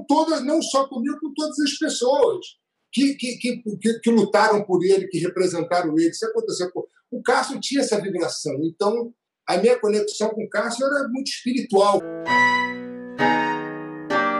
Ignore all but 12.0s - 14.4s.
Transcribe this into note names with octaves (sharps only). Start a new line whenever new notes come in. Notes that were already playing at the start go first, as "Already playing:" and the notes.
Already playing: E3 A3
B2 F#3 B3 B5
D#3 F#3 B3 D#4 G#4 A#5
F#3 A#3 D4 G4